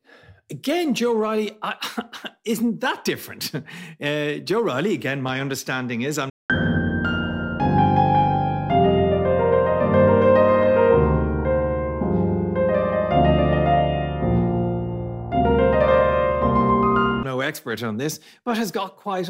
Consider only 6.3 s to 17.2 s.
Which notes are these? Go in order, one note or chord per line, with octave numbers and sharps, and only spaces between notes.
G1 F2 D#3 A#3 G6
F6
G1 G2 D3 F3 C4 G#5
G5
G#5
G5
F2 C3 G3 F5
D#5
D#5
D5
C5
A#4
C5
D#5
G2 D#3 A#3 D5
C5
A#4
C5
D#5
C5
C5
A#4
D2 C3 D#3 A#4
C5
G2 F3 G#3
C5
D#5
D5
D#5
D2 D3 F3 C4 F5
D#5
D5
D#5
F5
A#1 A#2 F3 A#3
D2 C3 G3 C4 F5
A#4
C5
D#5
D5
C5
D5
C2 C3 G3 A#3 C6
C6
C6
D#6
F6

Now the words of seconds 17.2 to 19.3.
no expert on this, but has got quite